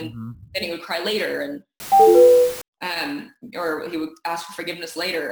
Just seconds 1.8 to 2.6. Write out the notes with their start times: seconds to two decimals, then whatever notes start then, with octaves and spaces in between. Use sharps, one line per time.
1.92 G5
1.99 A4
2.07 F4
2.15 B4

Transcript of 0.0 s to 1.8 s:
And Mhm. then he would cry later and